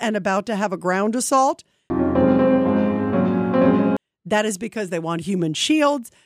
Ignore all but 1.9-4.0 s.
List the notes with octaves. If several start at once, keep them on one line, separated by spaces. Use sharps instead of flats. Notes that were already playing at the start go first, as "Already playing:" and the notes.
Already playing: F2 C3 F#3 D#4 F4
C#4
F#2 F3 G#3 C4
C4
G#2 F3 G#3
A#2 F#3 C#4
C4
F#2 F3 G#3 C#4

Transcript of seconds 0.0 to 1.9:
and about to have a ground assault.